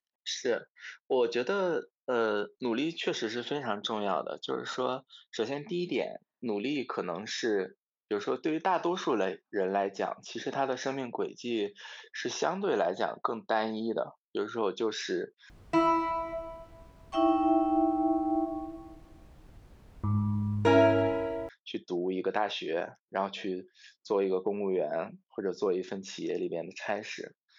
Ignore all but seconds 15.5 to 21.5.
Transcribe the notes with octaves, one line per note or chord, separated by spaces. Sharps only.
E4
D#4 E4 E5 G5 C#6
G#2
C#4 E4 A#4